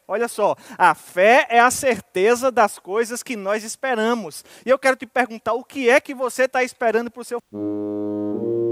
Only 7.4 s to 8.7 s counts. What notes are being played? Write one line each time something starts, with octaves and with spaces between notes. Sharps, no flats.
G#2
A#2